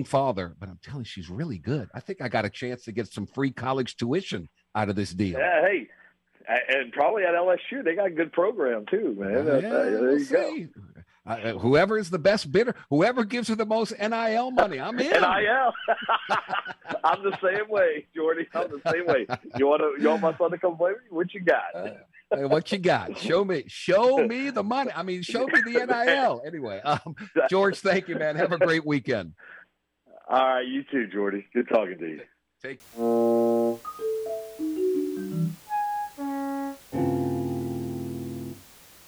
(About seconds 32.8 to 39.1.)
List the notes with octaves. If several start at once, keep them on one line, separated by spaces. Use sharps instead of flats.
A#2
D#6
A4
E5
D#4
F#4
D4
G3
E3
G#5
C#4
G2 C#3 A3 C4 E4 F4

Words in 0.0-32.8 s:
father, but I'm telling you, she's really good. I think I got a chance to get some free college tuition out of this deal. Yeah, hey, and probably at LSU they got a good program too, man. Uh, Uh, there we'll you go. See. Uh, whoever is the best bidder, whoever gives her the most NIL money, I'm in. NIL. I'm the same way, Jordy. I'm the same way. You want to? You want my son to come play with you? What you got? Uh, what you got? Show me, show me the money. I mean, show me the NIL. Anyway, um, George, thank you, man. Have a great weekend. All right, you too, Jordy. Good talking to you. Take